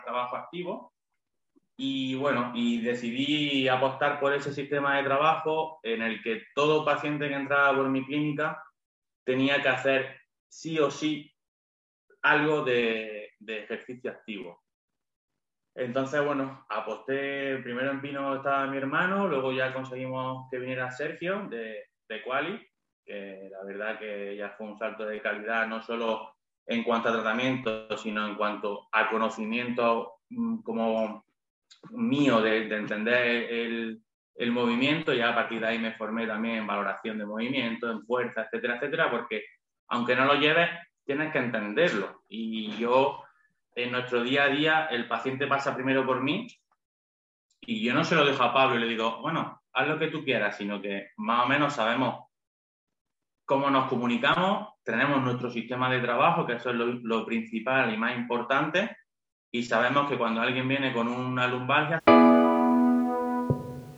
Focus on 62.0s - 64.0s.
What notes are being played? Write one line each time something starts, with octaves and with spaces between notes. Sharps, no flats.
B3 E4 G#4 D5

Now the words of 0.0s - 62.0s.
el trabajo activo. Y bueno, y decidí apostar por ese sistema de trabajo en el que todo paciente que entraba por mi clínica tenía que hacer sí o sí algo de, ejercicio activo. Entonces, bueno, aposté, primero en Pino estaba mi hermano, luego ya conseguimos que viniera Sergio de, de Quali, que la verdad que ya fue un salto de calidad, no solo en cuanto a tratamiento, sino en cuanto a conocimiento mm, como mío de, entender el, el, movimiento, y a partir de ahí me formé también en valoración de movimiento, en fuerza, etcétera, etcétera, porque aunque no lo lleves, tienes que entenderlo. Y yo, en nuestro día a día, el paciente pasa primero por mí y yo no se lo dejo a Pablo y le digo, bueno, haz lo que tú quieras, sino que más o menos sabemos cómo nos comunicamos, tenemos nuestro sistema de trabajo, que eso es lo, principal y más importante, y sabemos que cuando alguien viene con una lumbalgia,